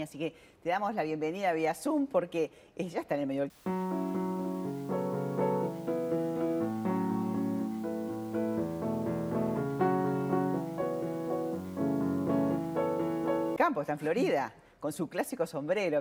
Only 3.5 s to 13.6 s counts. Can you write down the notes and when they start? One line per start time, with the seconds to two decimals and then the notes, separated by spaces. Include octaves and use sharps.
3.66 F#3
3.91 C#4 E4
4.15 F#3
4.39 C#4
4.44 E4
4.65 C#3
4.89 F#3 B3 A4 C#5
5.13 C#3
5.37 F#3 B3 A4 C#5
5.62 E3
5.87 B3 E4
6.11 E3
6.36 B3 E4
6.60 A2
6.85 F#3 C#4
7.09 A2
7.34 F#3 C#4
7.59 A2
7.83 A3 E4 B4
8.08 A2
8.33 A3 E4 B4
8.57 E2
8.82 B2 A3
9.06 E2
9.31 B2 A3
9.55 C#3
9.79 F#3 C#4 F#4
10.04 C#3
10.29 F#3 C#4 F#4
10.53 E3
10.78 B3 F#4 C#5
11.02 E3
11.27 B3 F#4 C#5
11.52 F#2
11.77 C#3 E3 A3 C#4
12.00 F#2
12.26 C#3 E3 A3 C#4
12.51 E3
12.75 B3 A4 C#5
12.99 E3
13.24 B3 A4 C#5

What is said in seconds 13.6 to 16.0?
campo, está en Florida, con su clásico sombrero.